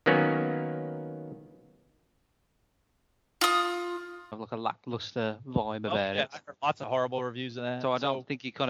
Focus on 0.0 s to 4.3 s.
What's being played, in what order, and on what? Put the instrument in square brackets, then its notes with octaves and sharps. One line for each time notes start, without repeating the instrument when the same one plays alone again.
[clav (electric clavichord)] D#3 F#3 A#3 B3 C#4
[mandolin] F4 D#6